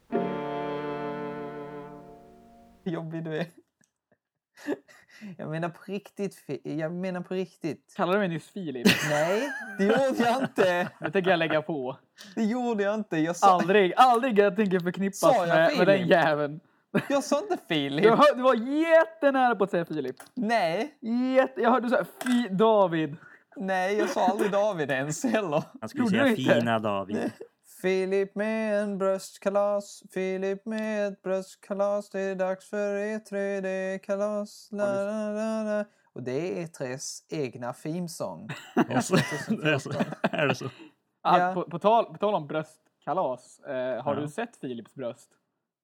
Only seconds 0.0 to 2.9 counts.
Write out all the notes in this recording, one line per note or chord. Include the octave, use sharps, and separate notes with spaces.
D3 F#3 A#3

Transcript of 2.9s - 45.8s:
jobbig du är. Jag menar på riktigt. Jag menar på riktigt. Kallar du mig nyss Filip? Nej, det gjorde jag inte. Det tänker jag lägga på. Det gjorde jag inte. Jag sa, Aldrig, aldrig jag tänker förknippas Sa jag med, med den jäveln. jag sa inte Filip. Du, hör, du var jättenära på att säga Filip. Nej, Jätte, jag hörde här, Fi, David. nej, jag sa aldrig David ens heller. Han skulle Gjorde säga du fina David. Filip med en bröstkalas, Filip med ett bröstkalas, det är dags för E3, det är kalas, la, la, la, la. Och det är E3s egna themesång. Alltså, är, det så? Ah, Ja. på, på, tal, på tal om bröstkalas, eh, har Ja. du sett Filips bröst?